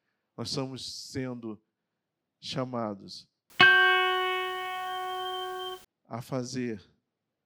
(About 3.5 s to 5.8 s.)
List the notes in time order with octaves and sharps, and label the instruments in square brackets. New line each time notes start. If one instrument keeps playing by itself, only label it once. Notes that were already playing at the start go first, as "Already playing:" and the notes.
[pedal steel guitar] F#4 G6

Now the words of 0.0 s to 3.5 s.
Nós estamos sendo chamados